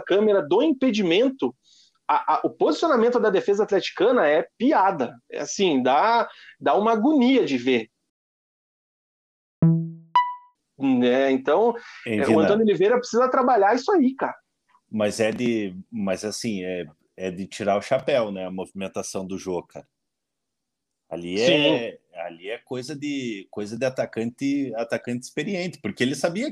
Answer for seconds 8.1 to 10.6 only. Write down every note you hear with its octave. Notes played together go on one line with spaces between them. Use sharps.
E3
B5